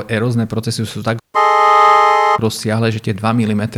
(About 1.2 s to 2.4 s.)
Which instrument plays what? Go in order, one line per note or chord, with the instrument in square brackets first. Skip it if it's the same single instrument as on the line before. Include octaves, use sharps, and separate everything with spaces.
[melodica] G#4 A4 D#5 C6